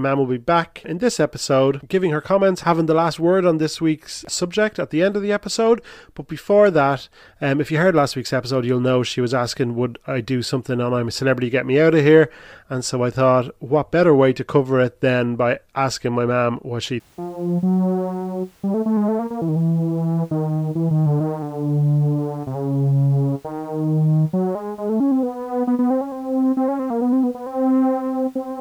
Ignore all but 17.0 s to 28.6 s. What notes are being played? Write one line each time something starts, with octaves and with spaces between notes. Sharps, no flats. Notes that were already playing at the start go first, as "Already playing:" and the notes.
F3
F#3
G3
A3
A3
G#3
A3
A#3
A#3
E3
D#3
E3
D#3
E3
D#3
D3
D#3
D3
C3
C#3
D#3
F#3
G#3
G#3
A3
C#4
C4
B3
B3
B3
C4
C#4
C4
C4
C#4
C4
A#3
B3
C4
B3
B3
C4
C4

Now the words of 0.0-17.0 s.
mom will be back in this episode, giving her comments, having the last word on this week's subject at the end of the episode. But before that, um, if you heard last week's episode, you'll know she was asking, Would I do something on I'm a Celebrity Get Me Out of Here? And so I thought, what better way to cover it than by asking my mom what she